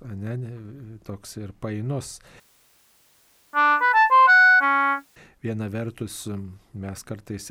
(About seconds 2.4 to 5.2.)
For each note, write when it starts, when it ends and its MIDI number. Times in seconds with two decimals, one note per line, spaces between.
3.55 3.75 62
3.81 3.92 71
3.94 4.04 81
4.11 4.24 72
4.28 4.59 78
4.61 4.93 61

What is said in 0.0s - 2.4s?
ne, toks ir painus.